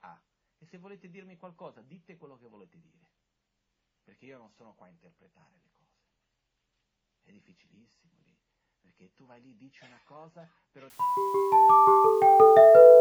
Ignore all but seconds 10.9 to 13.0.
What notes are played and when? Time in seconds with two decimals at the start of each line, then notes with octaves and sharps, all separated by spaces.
10.99 B5
11.17 G4
11.34 G4
11.52 A5
11.69 D6
11.87 G4
12.04 A4
12.22 G5
12.40 A4
12.57 E5
12.75 B4